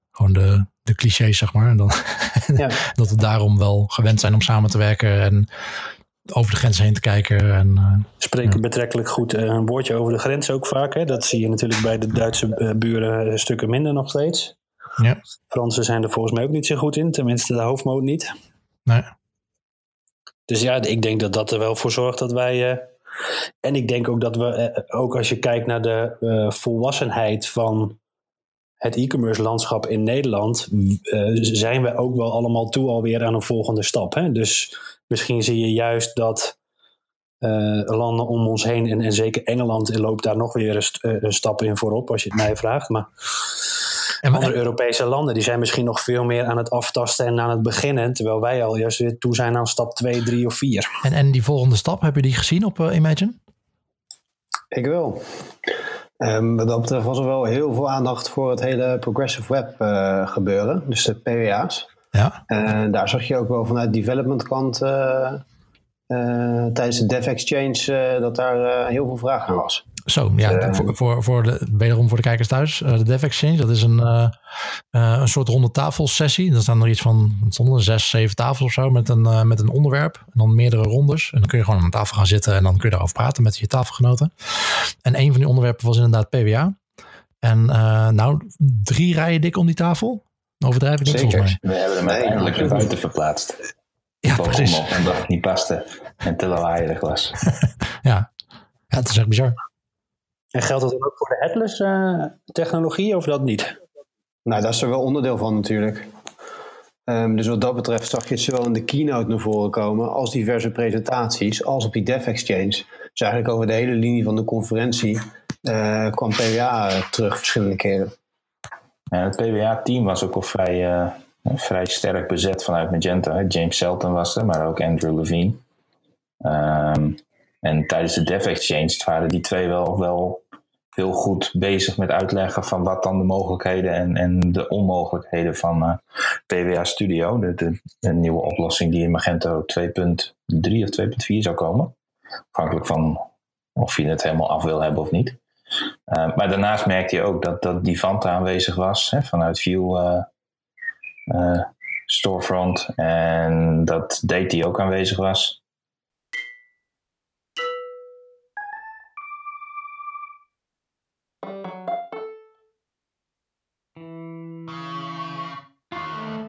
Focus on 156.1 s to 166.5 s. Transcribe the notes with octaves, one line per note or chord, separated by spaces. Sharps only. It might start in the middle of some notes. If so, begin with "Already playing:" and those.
B6 C7 G7
B4 E6 B6 F7 F#7
G#5
A5
D6
G3
F#3
F5
A4
E3
C#3
D#2 F4
A3